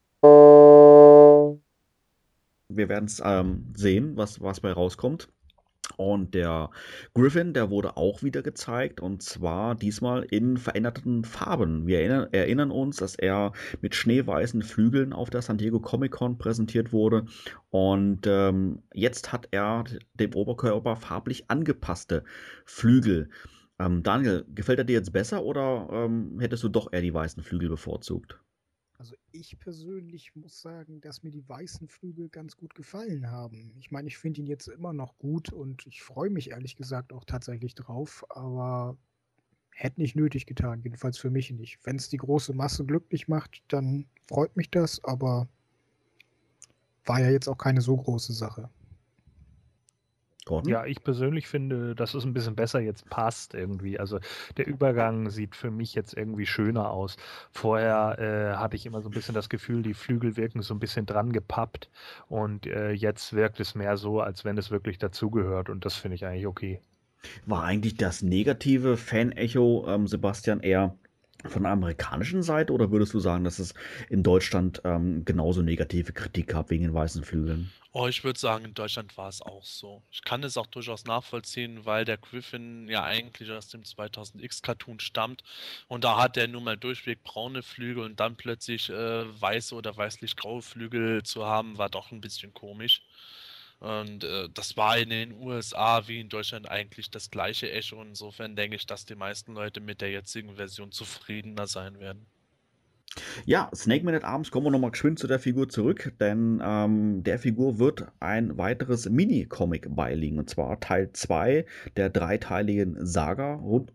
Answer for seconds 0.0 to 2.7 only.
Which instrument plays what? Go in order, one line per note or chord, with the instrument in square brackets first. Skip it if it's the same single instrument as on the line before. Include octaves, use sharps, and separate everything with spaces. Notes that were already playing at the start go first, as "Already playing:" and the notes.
[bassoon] D3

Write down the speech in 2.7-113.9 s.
Wir werden es ähm, sehen, was, was bei rauskommt. Und der Griffin, der wurde auch wieder gezeigt und zwar diesmal in veränderten Farben. Wir erinnern, erinnern, uns, dass er mit schneeweißen Flügeln auf der San Diego Comic Con präsentiert wurde und ähm, jetzt hat er dem Oberkörper farblich angepasste Flügel. Ähm, Daniel, gefällt er dir jetzt besser oder ähm, hättest du doch eher die weißen Flügel bevorzugt? Also ich persönlich muss sagen, dass mir die weißen Flügel ganz gut gefallen haben. Ich meine, ich finde ihn jetzt immer noch gut und ich freue mich ehrlich gesagt auch tatsächlich drauf, aber hätte nicht nötig getan, jedenfalls für mich nicht. Wenn es die große Masse glücklich macht, dann freut mich das, aber war ja jetzt auch keine so große Sache. Gordon? Ja, ich persönlich finde, dass es ein bisschen besser jetzt passt irgendwie. Also der Übergang sieht für mich jetzt irgendwie schöner aus. Vorher äh, hatte ich immer so ein bisschen das Gefühl, die Flügel wirken so ein bisschen dran gepappt und äh, jetzt wirkt es mehr so, als wenn es wirklich dazugehört und das finde ich eigentlich okay. War eigentlich das negative Fan-Echo, ähm, Sebastian, eher von der amerikanischen Seite oder würdest du sagen, dass es in Deutschland ähm, genauso negative Kritik gab wegen den weißen Flügeln? Oh, ich würde sagen, in Deutschland war es auch so. Ich kann es auch durchaus nachvollziehen, weil der Griffin ja eigentlich aus dem 2000X-Cartoon stammt und da hat er nun mal durchweg braune Flügel und dann plötzlich äh, weiße oder weißlich-graue Flügel zu haben, war doch ein bisschen komisch. Und äh, das war in den USA wie in Deutschland eigentlich das gleiche Echo. Insofern denke ich, dass die meisten Leute mit der jetzigen Version zufriedener sein werden. Ja, Snake Man at Arms, kommen wir nochmal geschwind zu der Figur zurück, denn ähm, der Figur wird ein weiteres Mini-Comic beiliegen, und zwar Teil 2 der dreiteiligen Saga rund